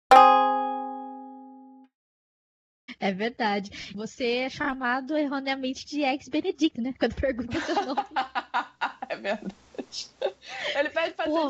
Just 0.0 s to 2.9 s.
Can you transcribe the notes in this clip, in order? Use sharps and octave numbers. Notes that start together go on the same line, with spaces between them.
C4 G#4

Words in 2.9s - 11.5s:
verdade. Você é chamado erroneamente de ex-Benedict, né? Quando pergunta seu nome. É verdade. Ele pede pra Pô.